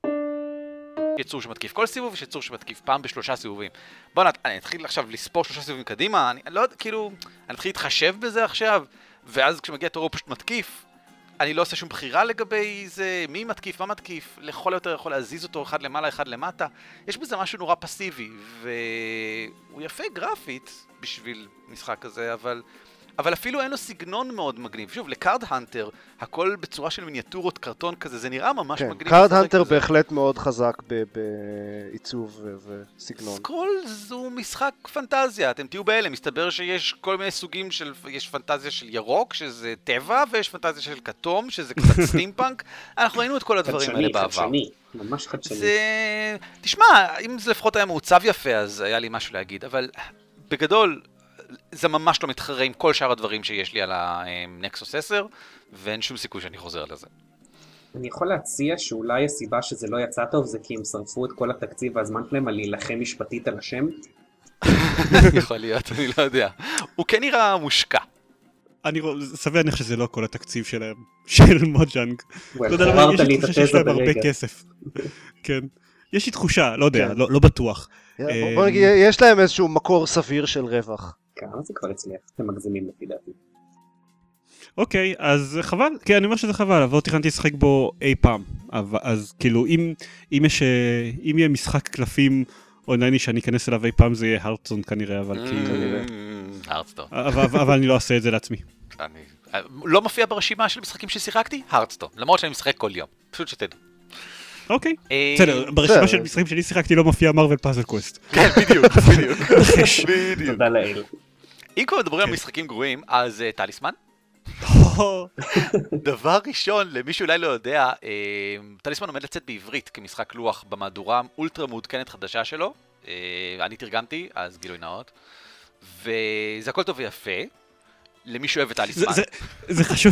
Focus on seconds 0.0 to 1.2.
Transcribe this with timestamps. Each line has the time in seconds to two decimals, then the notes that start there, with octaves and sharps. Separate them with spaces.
0.04 D4
0.97 D#4